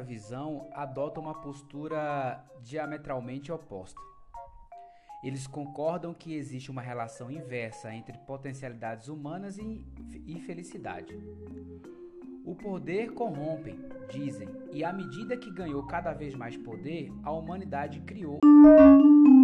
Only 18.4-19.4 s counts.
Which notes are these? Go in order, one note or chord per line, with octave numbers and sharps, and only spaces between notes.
D4
D#5
C#4
D4
C4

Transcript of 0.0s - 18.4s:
visão adotam uma postura diametralmente oposta. Eles concordam que existe uma relação inversa entre potencialidades humanas e, felicidade. O poder corrompe, dizem, e à medida que ganhou cada vez mais poder, a humanidade criou